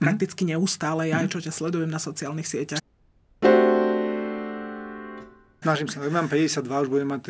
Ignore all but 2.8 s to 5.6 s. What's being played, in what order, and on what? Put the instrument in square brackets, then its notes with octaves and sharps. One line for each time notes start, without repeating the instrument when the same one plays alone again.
[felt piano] A3 C4 D4 F#4 G4 C5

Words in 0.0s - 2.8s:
prakticky neustále, ja mm. aj čo ťa sledujem na sociálnych sieťach.